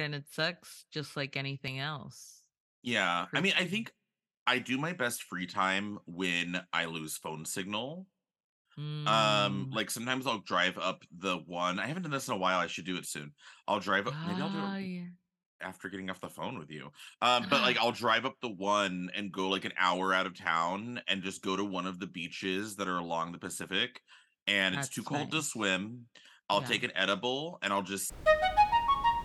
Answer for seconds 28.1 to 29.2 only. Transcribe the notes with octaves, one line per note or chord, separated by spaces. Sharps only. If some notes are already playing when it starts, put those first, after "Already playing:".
D#5
F#5
G#5
A#5
C#6
A#5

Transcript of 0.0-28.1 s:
and it sucks just like anything else. Yeah. I mean, I think I do my best free time when I lose phone signal. Um, Mm. like sometimes I'll drive up the one. I haven't done this in a while. I should do it soon. I'll drive up. Maybe I'll do Ah, it yeah. after getting off the phone with you. Um, but like I'll drive up the one and go like an hour out of town and just go to one of the beaches that are along the Pacific. And it's too That's cold to swim. I'll Yeah. take an edible and I'll just